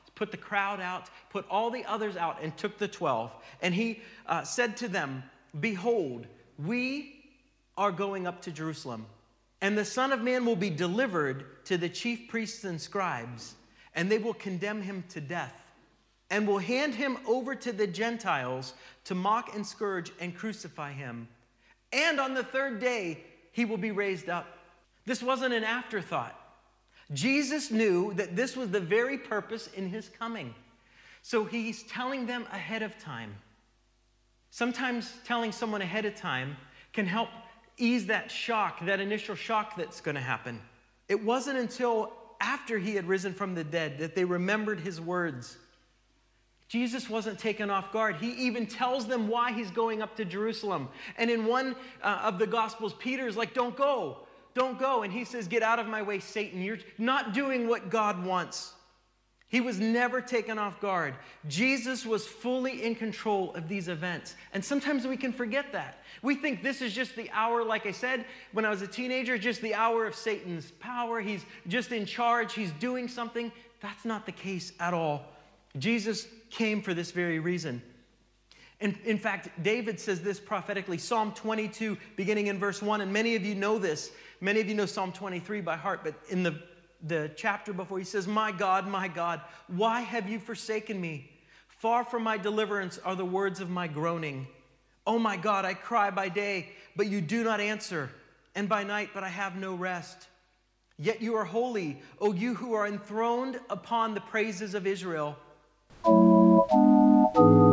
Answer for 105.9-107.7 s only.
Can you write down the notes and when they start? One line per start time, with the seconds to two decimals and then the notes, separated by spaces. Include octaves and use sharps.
106.05 F#3 A3 E4
106.71 G#3 B3 D4
107.37 G#2 E3 B3 D4 G#4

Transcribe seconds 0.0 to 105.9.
put the crowd out, put all the others out, and took the 12. And he uh, said to them, Behold, we are going up to Jerusalem, and the Son of Man will be delivered to the chief priests and scribes, and they will condemn him to death and will hand him over to the Gentiles to mock and scourge and crucify him. And on the third day, he will be raised up. This wasn't an afterthought. Jesus knew that this was the very purpose in his coming. So he's telling them ahead of time. Sometimes telling someone ahead of time can help ease that shock, that initial shock that's going to happen. It wasn't until after he had risen from the dead that they remembered his words. Jesus wasn't taken off guard. He even tells them why he's going up to Jerusalem. And in one uh, of the Gospels, Peter's like, Don't go, don't go. And he says, Get out of my way, Satan. You're not doing what God wants. He was never taken off guard. Jesus was fully in control of these events. And sometimes we can forget that. We think this is just the hour, like I said when I was a teenager, just the hour of Satan's power. He's just in charge, he's doing something. That's not the case at all. Jesus came for this very reason. In, in fact, David says this prophetically Psalm 22, beginning in verse 1, and many of you know this. Many of you know Psalm 23 by heart, but in the, the chapter before, he says, My God, my God, why have you forsaken me? Far from my deliverance are the words of my groaning. Oh my God, I cry by day, but you do not answer, and by night, but I have no rest. Yet you are holy, O you who are enthroned upon the praises of Israel.